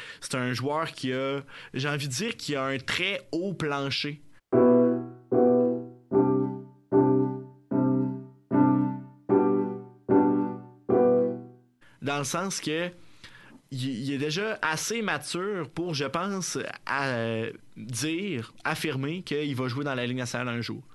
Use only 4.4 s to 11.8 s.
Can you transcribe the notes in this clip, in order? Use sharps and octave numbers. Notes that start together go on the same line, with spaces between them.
B2 B3 E4 G4
B2 B3 E4 G4
C3 G3 D4 G4
C3 G3 D4 G4
C3 G3 D4
C3 G3 D4
B2 G3 D4 G4
B2 G3 D4 G4
B2 G3 B3 E4 G4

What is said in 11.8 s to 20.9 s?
Dans le sens que il, est déjà assez mature pour, je pense, à, dire, affirmer qu'il va jouer dans la Ligue nationale un jour.